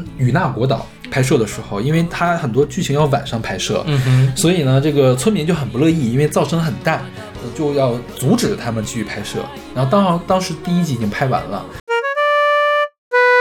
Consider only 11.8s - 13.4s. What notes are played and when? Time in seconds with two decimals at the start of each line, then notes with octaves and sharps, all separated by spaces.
11.89 A#4
12.03 C#5
12.16 D5
13.13 B4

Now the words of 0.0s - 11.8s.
与那国岛拍摄的时候，因为它很多剧情要晚上拍摄，所以呢，这个村民就很不乐意，因为噪声很大，呃就要阻止他们继续拍摄。然后当好当时第一集已经拍完了，